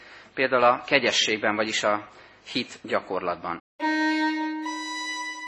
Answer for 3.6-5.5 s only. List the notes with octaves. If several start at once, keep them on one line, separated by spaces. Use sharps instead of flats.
D#4
B5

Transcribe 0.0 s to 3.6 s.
Például a kegyességben, vagyis a hit gyakorlatban.